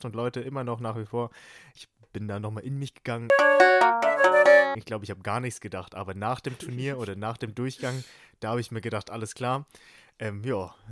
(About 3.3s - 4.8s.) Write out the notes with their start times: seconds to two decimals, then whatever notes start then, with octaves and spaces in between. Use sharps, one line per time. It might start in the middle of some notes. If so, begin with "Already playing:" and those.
Already playing: C#5
3.39 D4
3.60 F#4
3.81 A#3
4.02 D3 E5
4.17 C#5
4.24 F#3
4.32 D5
4.45 C#4 D5